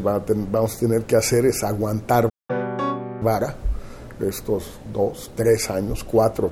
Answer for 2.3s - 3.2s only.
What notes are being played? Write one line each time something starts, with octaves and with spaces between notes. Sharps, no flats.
B2 G3 B3
C#4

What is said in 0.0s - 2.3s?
va a ten- vamos a tener que hacer es aguantar